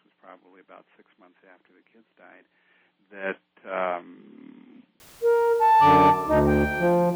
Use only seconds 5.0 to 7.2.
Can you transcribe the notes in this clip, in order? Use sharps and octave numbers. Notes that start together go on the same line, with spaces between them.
A#4
A5
F#2 D3 D6
D2 D#4
G5
F3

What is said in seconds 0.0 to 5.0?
was probably about six months after the kids died, that um,